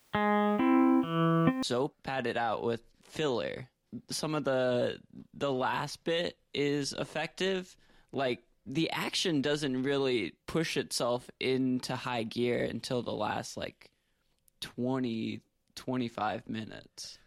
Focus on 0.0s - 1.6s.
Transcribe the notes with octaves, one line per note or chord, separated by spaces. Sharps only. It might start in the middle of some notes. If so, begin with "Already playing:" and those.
G#3
C4 E4
E3
C4